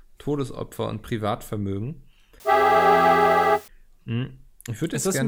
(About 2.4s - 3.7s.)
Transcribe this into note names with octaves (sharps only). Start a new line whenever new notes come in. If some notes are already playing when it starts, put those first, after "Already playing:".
F2 G4 G#4 E5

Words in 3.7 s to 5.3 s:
Hm. Ich würde Ist das ein gerne.